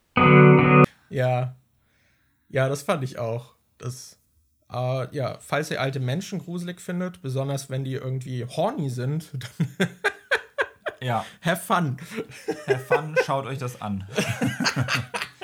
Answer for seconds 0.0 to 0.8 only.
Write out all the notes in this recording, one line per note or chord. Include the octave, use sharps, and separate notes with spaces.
D3 F#3 B3
D3 F#3 B3